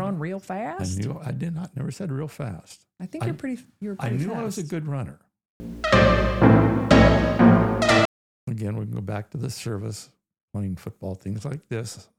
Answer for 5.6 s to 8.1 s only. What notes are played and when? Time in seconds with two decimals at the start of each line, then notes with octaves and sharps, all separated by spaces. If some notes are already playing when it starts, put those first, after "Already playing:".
Already playing: A#1
5.84 D#5
5.92 A#1 A2 F#3 C5 D5
6.42 B1 A2 E3 A3 C4
6.91 B1 A2 E3 A3 C4 C#5 D#5
7.39 A1 A2 F3 A#3
7.82 D#5
7.89 A2 D5 E5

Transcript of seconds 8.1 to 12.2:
Again, we can go back to the service, playing football, things like this.